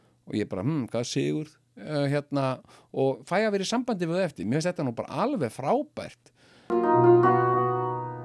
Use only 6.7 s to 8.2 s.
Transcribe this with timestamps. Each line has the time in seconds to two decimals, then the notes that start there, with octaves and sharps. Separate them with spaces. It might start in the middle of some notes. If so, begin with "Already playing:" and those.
Already playing: F#3 A#3 F4
6.83 D#4
6.93 B2
7.04 F4
7.23 B3 F#4
7.53 B3